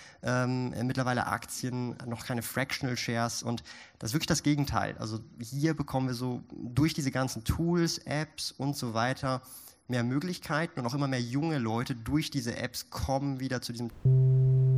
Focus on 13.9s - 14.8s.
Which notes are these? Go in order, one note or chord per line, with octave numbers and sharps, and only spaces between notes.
C3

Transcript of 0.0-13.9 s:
ähm, mittlerweile Aktien, noch keine Fractional Shares und das ist wirklich das Gegenteil. Also hier bekommen wir so durch diese ganzen Tools, Apps und so weiter mehr Möglichkeiten und auch immer mehr junge Leute durch diese Apps kommen wieder zu diesem